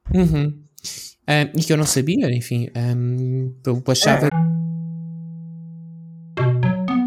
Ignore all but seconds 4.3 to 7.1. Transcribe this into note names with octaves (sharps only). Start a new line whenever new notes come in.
E3
B2
F#3
B3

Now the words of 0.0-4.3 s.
Uhum. Ah, e que eu não sabia, enfim, ahm, eu achava É.